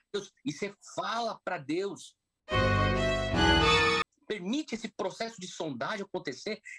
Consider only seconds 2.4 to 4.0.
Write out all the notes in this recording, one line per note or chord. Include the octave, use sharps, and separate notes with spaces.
G1 F#4 C5 D#5
E5
B1 E2 D4 G#4 F#6
A#4 C#6 D#6 E6 A6